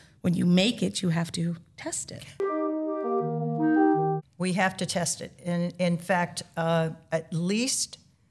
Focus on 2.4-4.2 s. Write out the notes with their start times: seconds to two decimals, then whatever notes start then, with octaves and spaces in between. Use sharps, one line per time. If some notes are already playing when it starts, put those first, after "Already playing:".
Already playing: G4
2.49 D#4
2.67 D#4
2.85 G4
3.04 A#3
3.22 D#3
3.40 A#3
3.59 D#4
3.77 G4
3.95 D#3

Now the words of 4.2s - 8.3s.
We have to test it. And in fact, uh, at least